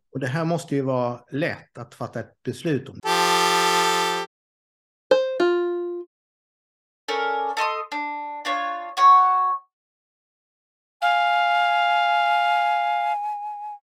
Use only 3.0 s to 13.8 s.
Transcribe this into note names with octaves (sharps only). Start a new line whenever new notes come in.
F3 G4 A4
C5
F4
C#4 A4 A#4 D5
A4 D#5 C6 D#6
D4
D4 F4 C#5
F#4 C#5 F#5
F5 G#5